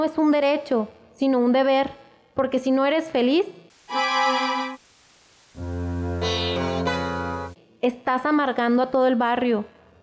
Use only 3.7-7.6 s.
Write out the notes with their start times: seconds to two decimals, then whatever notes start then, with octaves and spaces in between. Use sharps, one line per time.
3.92 C4 G#5 B5 D6
5.55 F2
6.22 A3 B3
6.56 C3
6.85 C#3 B4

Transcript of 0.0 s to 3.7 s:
es un derecho, sino un deber, porque si no eres feliz,